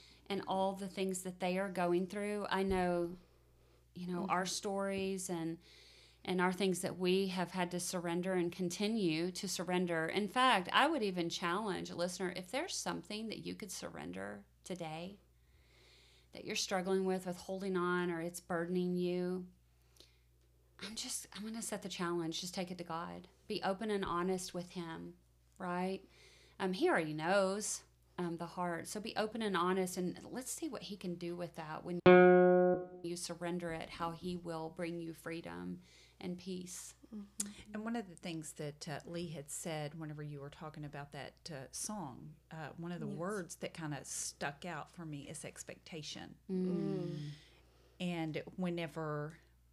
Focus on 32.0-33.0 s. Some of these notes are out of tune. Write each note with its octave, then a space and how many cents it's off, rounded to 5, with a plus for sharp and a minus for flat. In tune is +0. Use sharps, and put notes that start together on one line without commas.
F#3 -45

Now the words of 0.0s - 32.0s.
and all the things that they are going through. I know, you know, our stories and and our things that we have had to surrender and continue to surrender. In fact, I would even challenge a listener if there's something that you could surrender today that you're struggling with, with holding on, or it's burdening you. I'm just, I'm going to set the challenge. Just take it to God. Be open and honest with Him, right? Um, he already knows um, the heart. So be open and honest, and let's see what He can do with that when